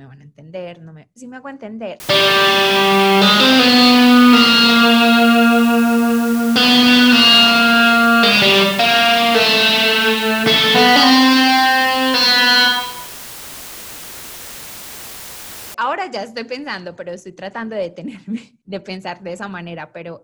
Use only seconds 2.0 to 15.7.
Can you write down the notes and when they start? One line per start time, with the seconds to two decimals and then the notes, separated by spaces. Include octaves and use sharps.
2.09 G3
3.21 G#3
3.40 C4
3.59 B3
4.33 A#3
6.56 B3
7.12 A#3
8.23 G#3
8.42 G3
8.79 A#3
9.35 A3
10.47 A3
10.74 B3
10.96 C#4
11.02 C4
12.14 B3